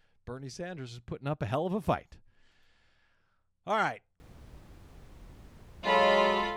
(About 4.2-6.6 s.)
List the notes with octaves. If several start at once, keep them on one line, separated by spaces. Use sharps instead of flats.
F#3 G#3 F4 A4 B5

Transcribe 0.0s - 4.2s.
Bernie Sanders is putting up a hell of a fight. All right.